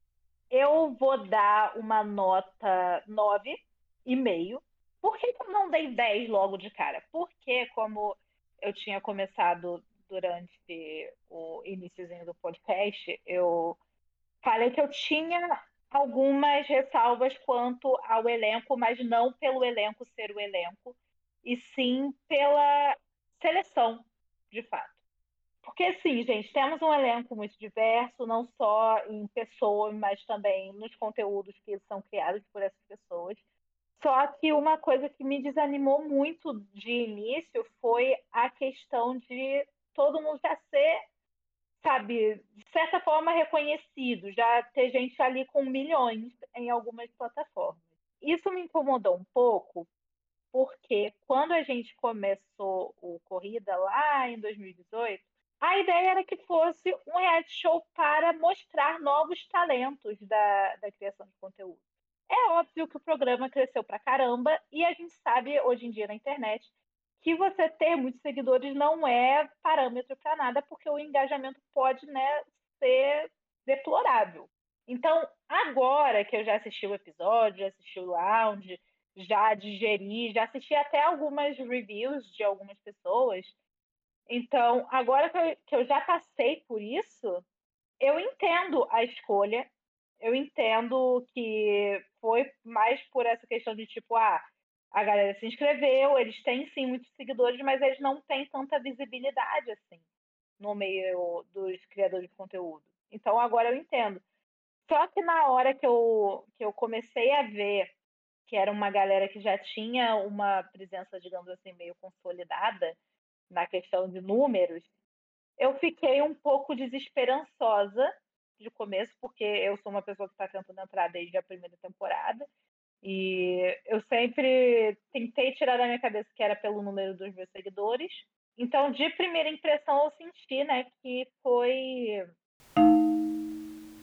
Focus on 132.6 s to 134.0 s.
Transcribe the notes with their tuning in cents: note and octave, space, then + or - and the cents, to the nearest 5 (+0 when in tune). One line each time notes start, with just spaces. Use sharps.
A3 +0 D#4 +15 F5 +0